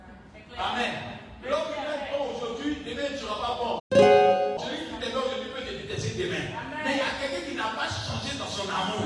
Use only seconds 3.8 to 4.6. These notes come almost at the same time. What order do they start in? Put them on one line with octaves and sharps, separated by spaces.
C5 C#5 G#4 F#5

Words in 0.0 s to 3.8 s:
Amen. L'homme qui est bon aujourd'hui, demain, tu ne seras pas bon.